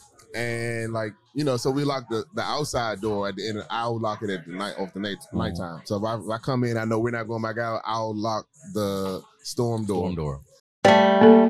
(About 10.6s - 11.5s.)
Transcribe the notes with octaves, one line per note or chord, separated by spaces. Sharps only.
G3 A3
A#3 A4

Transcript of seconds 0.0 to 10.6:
and like you know so we lock the, the outside door at the end of, I'll lock it at the night off the night Mm-hmm. nighttime so if I, if I come in I know we're not going back out I'll lock the storm door, Storm door.